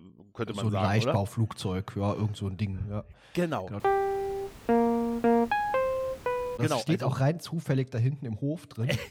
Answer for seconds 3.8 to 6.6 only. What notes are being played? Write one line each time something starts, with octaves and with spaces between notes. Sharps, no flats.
G4
A#3
A#3
G#5
C5
B4